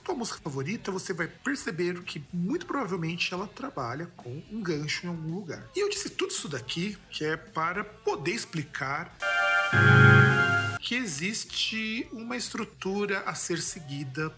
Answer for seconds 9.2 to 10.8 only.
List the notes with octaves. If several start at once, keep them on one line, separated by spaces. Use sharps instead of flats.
D5 F5 G5
G#2 C3 F#3 F4 G5 G#5
F5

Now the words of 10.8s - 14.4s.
que existe uma estrutura a ser seguida